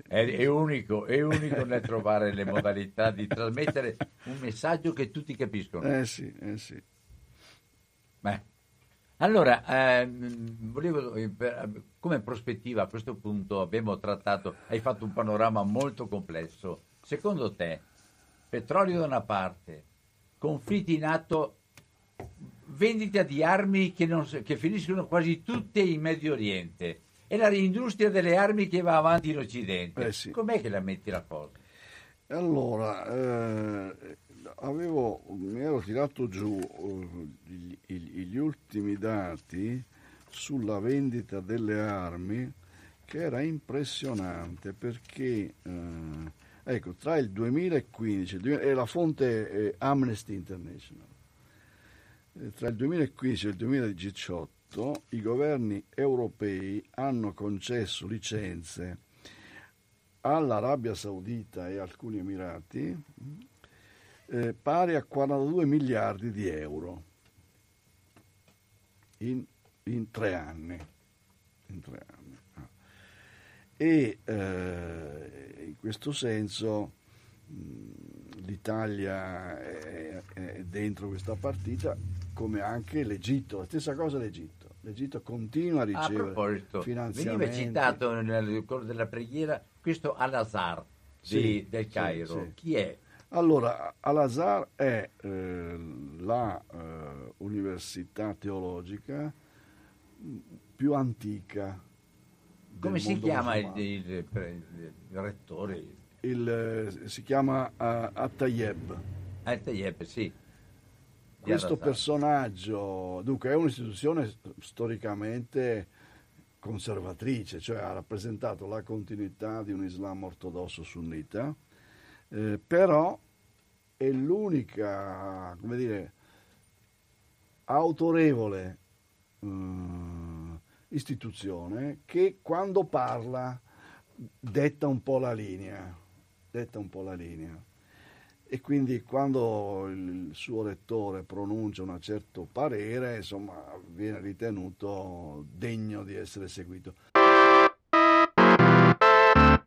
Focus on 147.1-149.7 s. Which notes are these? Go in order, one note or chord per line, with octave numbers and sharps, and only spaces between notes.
E4 G4 C5 D5
E4 D#5
F#3 A#3 E4 G#4 C5
B2 E3 G3 F4
A4 C5 E5
D2 A3 C4 E6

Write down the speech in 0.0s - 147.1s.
È, è, unico, è unico nel trovare le modalità di trasmettere un messaggio che tutti capiscono. Eh sì, eh sì. Beh. Allora, eh, volevo, per, come prospettiva a questo punto abbiamo trattato, hai fatto un panorama molto complesso. Secondo te, petrolio da una parte, conflitti in atto, vendita di armi che, non, che finiscono quasi tutte in Medio Oriente e la industria delle armi che va avanti in Occidente. Eh sì. Com'è che la metti la cosa? Allora, eh, avevo, mi ero tirato giù eh, gli, gli, ultimi dati sulla vendita delle armi che era impressionante perché eh, Ecco, tra il 2015 e la fonte è Amnesty International. Eh, tra il 2015 e il 2018 i governi europei hanno concesso licenze all'Arabia Saudita e alcuni Emirati eh, pari a 42 miliardi di euro in, in, tre, anni, in tre anni. e eh, in questo senso mh, l'Italia è, è, dentro questa partita come anche l'Egitto, la stessa cosa l'Egitto. L'Egitto continua a ricevere a finanziamenti. Veniva citato nel corso della preghiera questo Al-Azhar sì, del Cairo. Sì, sì. Chi è? Allora, Al-Azhar è eh, la eh, università teologica più antica. Come si chiama il, il, il, il, rettore? Eh, si chiama uh, At-Tayyeb. At-Tayyeb, sì. Questo personaggio, dunque, è un'istituzione storicamente conservatrice, cioè ha rappresentato la continuità di un Islam ortodosso sunnita, eh, però è l'unica, come dire, autorevole eh, istituzione che quando parla detta un po' la linea, detta un po' la linea e quindi quando il suo lettore pronuncia un certo parere, insomma, viene ritenuto degno di essere seguito.